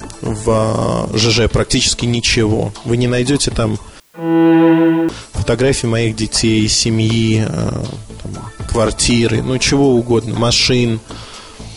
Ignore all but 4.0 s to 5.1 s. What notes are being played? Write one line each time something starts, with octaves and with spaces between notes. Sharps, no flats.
E3